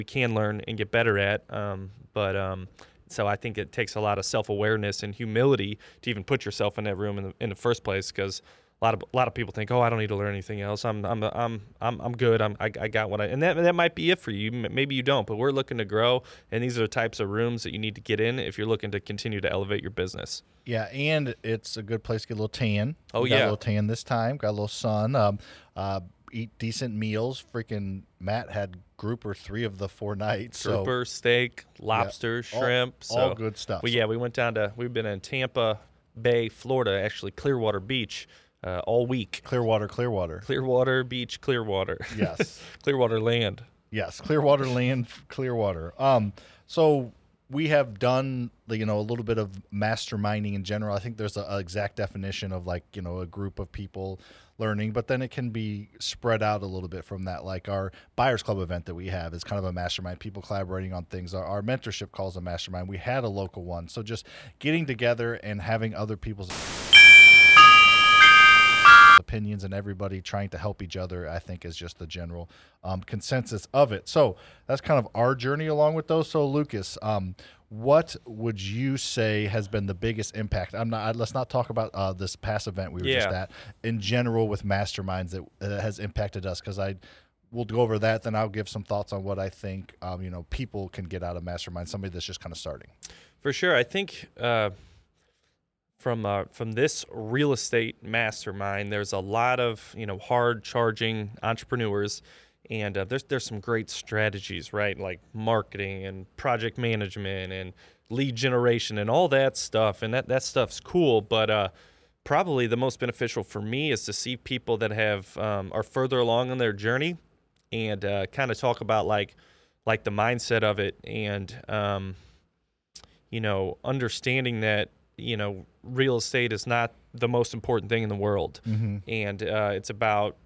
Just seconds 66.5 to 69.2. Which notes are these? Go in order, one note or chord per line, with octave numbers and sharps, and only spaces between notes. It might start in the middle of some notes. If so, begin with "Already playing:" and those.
G#6 D7 G7
D#6 G#6 D7 F7
G6 C7 G7
D6 F6 G#6